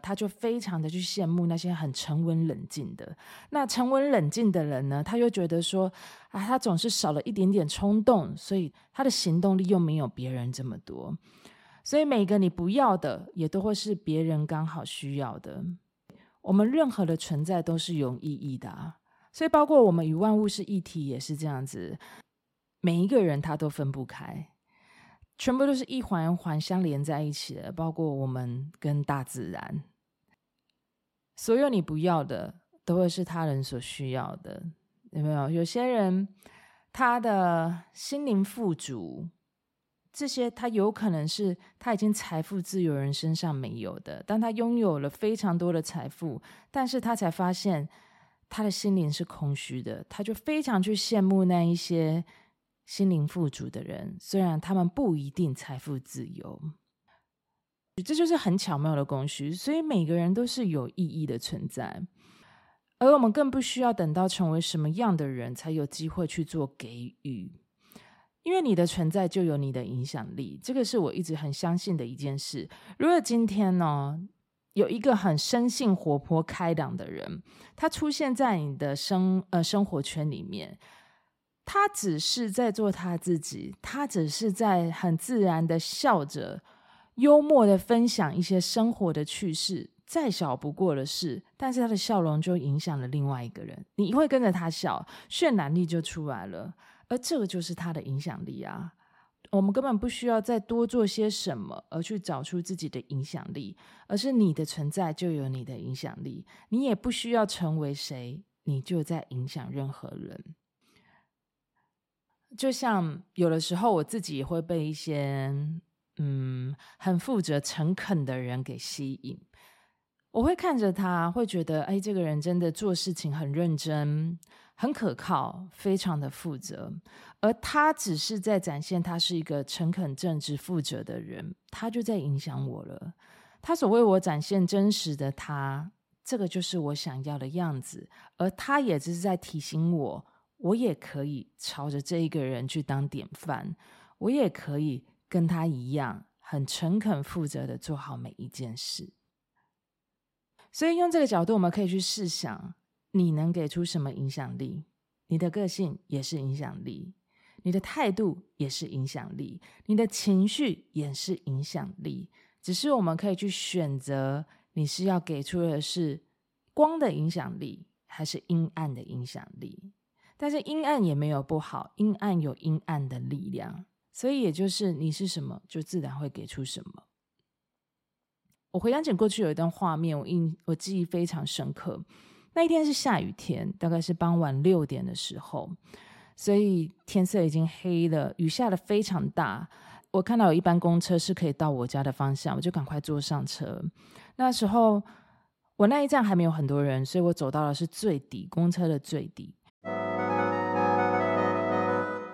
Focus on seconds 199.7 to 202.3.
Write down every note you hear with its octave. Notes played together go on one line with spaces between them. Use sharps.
G#2 F#3 B3 E5
F#5
G#5
F#5
A#5
G#5
F#5
F#5
E5
D#5
E5
D#5
B4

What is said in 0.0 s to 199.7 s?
他就非常的去羡慕那些很沉稳冷静的。那沉稳冷静的人呢？他又觉得说啊，他总是少了一点点冲动，所以他的行动力又没有别人这么多。所以每个你不要的，也都会是别人刚好需要的。我们任何的存在都是有意义的啊，所以包括我们与万物是一体也是这样子。每一个人他都分不开。全部都是一环一环相连在一起的，包括我们跟大自然。所有你不要的，都会是他人所需要的，有没有？有些人他的心灵富足，这些他有可能是他已经财富自由人身上没有的。当他拥有了非常多的财富，但是他才发现他的心灵是空虚的，他就非常去羡慕那一些。心灵富足的人，虽然他们不一定财富自由，这就是很巧妙的供需。所以每个人都是有意义的存在，而我们更不需要等到成为什么样的人才有机会去做给予，因为你的存在就有你的影响力。这个是我一直很相信的一件事。如果今天呢，有一个很生性活泼开朗的人，他出现在你的生呃生活圈里面。他只是在做他自己，他只是在很自然的笑着，幽默的分享一些生活的趣事，再小不过的事，但是他的笑容就影响了另外一个人，你会跟着他笑，渲染力就出来了，而这个就是他的影响力啊。我们根本不需要再多做些什么，而去找出自己的影响力，而是你的存在就有你的影响力，你也不需要成为谁，你就在影响任何人。就像有的时候，我自己也会被一些嗯很负责、诚恳的人给吸引。我会看着他，会觉得，哎，这个人真的做事情很认真、很可靠，非常的负责。而他只是在展现他是一个诚恳、正直、负责的人，他就在影响我了。他所为我展现真实的他，这个就是我想要的样子。而他也只是在提醒我。我也可以朝着这一个人去当典范，我也可以跟他一样，很诚恳负责的做好每一件事。所以用这个角度，我们可以去试想，你能给出什么影响力？你的个性也是影响力，你的态度也是影响力，你的情绪也是影响力。只是我们可以去选择，你是要给出的是光的影响力，还是阴暗的影响力？但是阴暗也没有不好，阴暗有阴暗的力量，所以也就是你是什么，就自然会给出什么。我回想起过去有一段画面，我印我记忆非常深刻。那一天是下雨天，大概是傍晚六点的时候，所以天色已经黑了，雨下得非常大。我看到有一班公车是可以到我家的方向，我就赶快坐上车。那时候我那一站还没有很多人，所以我走到的是最底，公车的最底。